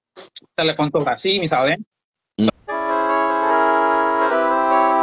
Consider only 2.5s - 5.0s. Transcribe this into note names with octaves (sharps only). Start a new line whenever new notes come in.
C#4 E4 G#4 D5
C5
C#5
C5
A4
A#4
C5
C4 E4 G4 B4
C5
C#5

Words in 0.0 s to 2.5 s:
telekonsultasi misalnya Mm-hmm.